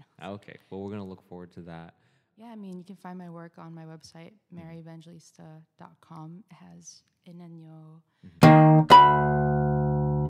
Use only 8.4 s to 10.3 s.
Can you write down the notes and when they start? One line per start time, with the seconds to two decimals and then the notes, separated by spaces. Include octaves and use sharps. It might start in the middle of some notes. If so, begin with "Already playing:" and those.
8.43 D#3 A#3
8.90 D2 B5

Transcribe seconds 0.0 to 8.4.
see. Okay, well, we're gonna look forward to that. yeah, I mean, you can find my work on my website, maryevangelista.com. It has Inenyo,